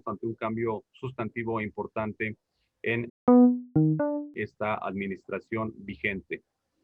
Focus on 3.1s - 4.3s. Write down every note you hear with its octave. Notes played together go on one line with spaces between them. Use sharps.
B3
D#3
D4